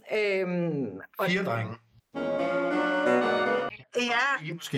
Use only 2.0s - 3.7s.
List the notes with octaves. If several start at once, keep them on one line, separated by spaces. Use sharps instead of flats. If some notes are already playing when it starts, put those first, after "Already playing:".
E2 A#2 D#3 G#3 C#4
F3 C#4
F#3 A#3 C#4 D4
B2 F#3
G#2 F#3 G#3 A#3 D5 F#5
C#3 A#3 B3